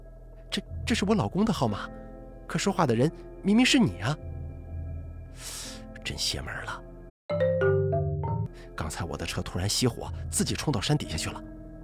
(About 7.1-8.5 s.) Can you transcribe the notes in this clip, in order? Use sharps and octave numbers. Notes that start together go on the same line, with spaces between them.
G2 E3 D5
C5
G2 D3 G4
E2 D3
A2 E3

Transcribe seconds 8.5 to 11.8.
刚才我的车突然熄火，自己冲到山底下去了。